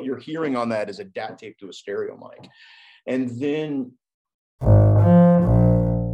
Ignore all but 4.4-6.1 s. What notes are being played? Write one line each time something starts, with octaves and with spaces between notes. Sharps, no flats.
G#1
F3
A#1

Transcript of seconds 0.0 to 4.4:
you're hearing on that is a DAT tape to a stereo mic. And then